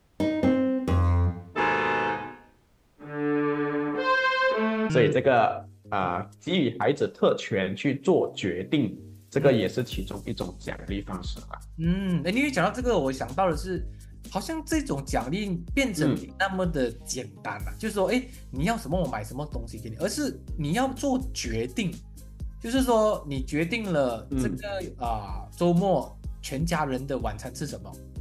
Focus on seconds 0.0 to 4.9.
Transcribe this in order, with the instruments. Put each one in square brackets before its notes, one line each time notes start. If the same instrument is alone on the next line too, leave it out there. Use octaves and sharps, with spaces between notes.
[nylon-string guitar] D#4
C4
F2
[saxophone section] D#2 G#2 B2 D#4 A4
[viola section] D3
C5
A3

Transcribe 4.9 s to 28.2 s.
所以这个呃给予孩子特权去做决定，这个也是其中一种奖励方式吧。嗯，哎，因为讲到这个，我想到的是，好像这种奖励变成那么的简单了、就是说，哎，你要什么我买什么东西给你，而是你要做决定，就是说你决定了这个啊、周末全家人的晚餐吃什么，